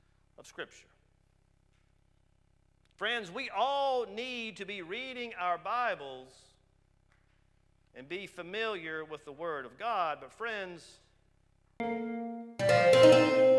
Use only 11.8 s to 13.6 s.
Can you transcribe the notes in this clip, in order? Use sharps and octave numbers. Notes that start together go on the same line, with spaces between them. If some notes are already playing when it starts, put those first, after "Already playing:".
Already playing: A#3
G3
F3
C4
D#4
C4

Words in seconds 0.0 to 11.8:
of Scripture. Friends, we all need to be reading our Bibles and be familiar with the Word of God, but friends,